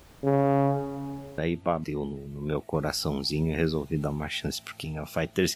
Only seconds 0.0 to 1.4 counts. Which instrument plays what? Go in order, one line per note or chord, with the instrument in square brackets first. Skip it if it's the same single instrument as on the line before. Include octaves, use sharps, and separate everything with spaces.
[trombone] C#3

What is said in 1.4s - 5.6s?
Aí bateu no, no meu coraçãozinho e resolvi dar uma chance pro King of Fighters